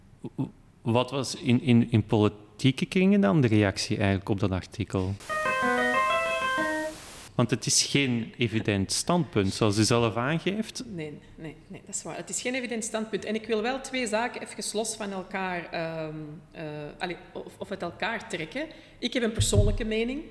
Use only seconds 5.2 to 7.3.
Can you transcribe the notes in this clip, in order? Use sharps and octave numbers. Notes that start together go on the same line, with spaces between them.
D#5
C5
B3
D#5
C5
E5
C5
C5
D#4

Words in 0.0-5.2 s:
Wat was in, in, in politieke kringen dan de reactie eigenlijk op dat artikel?